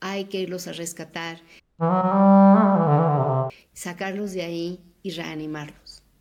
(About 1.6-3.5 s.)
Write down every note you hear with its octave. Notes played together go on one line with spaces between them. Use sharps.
E3
F#3
F#3
G3
A3
G3
E3
D3
E3
D3
C3
D3
C3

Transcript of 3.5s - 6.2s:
sacarlos de ahí y reanimarlos.